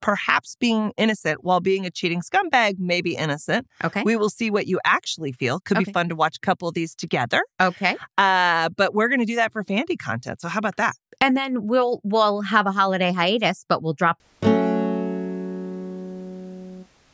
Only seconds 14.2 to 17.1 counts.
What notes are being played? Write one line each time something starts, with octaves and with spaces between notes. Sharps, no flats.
F#3 A3 C#4